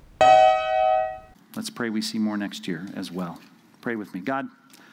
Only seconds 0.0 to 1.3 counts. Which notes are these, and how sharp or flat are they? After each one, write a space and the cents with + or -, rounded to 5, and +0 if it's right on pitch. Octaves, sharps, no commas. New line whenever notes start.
D#5 +35 F#5 +25